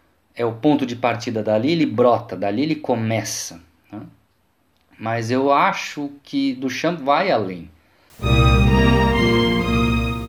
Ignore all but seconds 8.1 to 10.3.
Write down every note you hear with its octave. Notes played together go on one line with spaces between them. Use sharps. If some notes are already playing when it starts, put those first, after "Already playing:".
C2 A#2 G3 A#3 D#6
C2 C3 G3 A#3 A#5
A#1 A#2 F3 A#3 C6
C2 A#2 A#3 D#6